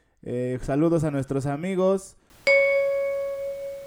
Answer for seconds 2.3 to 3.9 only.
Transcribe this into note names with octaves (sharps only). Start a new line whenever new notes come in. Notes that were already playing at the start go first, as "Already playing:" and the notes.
C#5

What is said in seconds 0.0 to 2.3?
Eh, saludos a nuestros amigos.